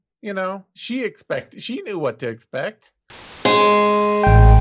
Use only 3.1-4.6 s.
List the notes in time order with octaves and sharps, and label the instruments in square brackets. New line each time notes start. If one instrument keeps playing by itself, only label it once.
[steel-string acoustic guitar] G#3
[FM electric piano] A1 G5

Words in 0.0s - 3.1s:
You know, she expected. She knew what to expect.